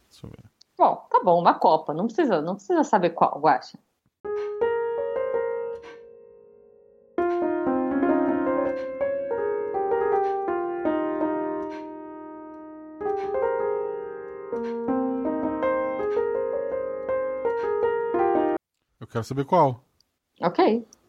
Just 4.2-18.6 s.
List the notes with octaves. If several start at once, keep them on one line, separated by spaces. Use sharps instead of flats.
G#4
A#4
C#5
C5
A#4
F4
D#4
C4
C#4
F4
D#4
D#4
C5
C#5
C5
C#5
A#4
G#4
G4
A#4
G#4
G4
F4
D#4
D#4
G#4
G4
G#4
C5
A#4
G#4
A#3
C4
D#4
D#4
C5
G#4
A#4
C5
C#5
C5
C5
A#4
G#4
A#4
F4
G4
D#4